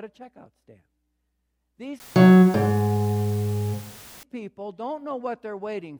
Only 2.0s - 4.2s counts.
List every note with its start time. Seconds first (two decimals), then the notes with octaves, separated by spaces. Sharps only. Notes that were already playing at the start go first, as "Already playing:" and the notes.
2.16 F#3
2.54 G#2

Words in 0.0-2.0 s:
a checkout stand. These